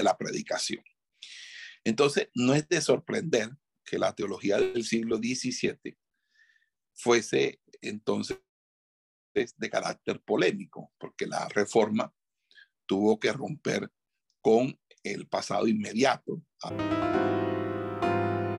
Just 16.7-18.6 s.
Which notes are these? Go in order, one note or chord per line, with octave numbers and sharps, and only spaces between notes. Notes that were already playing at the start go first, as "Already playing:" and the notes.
Already playing: G#2 E3 G3 C4 E4
D#4
E4
F4
G#2 E3 G3 C4 F#4
G#2 E3 G3 C4 F4